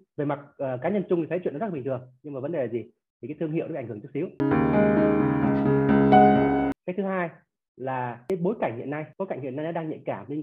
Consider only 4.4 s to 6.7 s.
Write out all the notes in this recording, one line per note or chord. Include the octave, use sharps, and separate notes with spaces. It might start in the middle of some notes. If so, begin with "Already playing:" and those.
Already playing: C#3 D#4
D#2
G#3
D#4
C#3
C#2
C#3
C#2
G#3 F#5
C#2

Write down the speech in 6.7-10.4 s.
Cái thứ hai là cái bối cảnh hiện nay bối cảnh hiện nay nó đang nhạy cảm liên